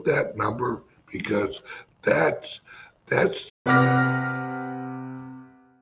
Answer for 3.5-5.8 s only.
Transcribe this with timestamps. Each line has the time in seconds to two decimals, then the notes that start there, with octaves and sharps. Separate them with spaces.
3.66 C3 B4 F#5 D6 F6 A#6